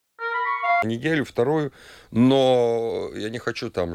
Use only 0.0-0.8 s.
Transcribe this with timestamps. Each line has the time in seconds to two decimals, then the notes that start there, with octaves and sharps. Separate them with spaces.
0.19 A#4
0.33 B5
0.46 C#6
0.63 F5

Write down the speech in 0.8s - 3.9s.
неделю, вторую, но я не хочу там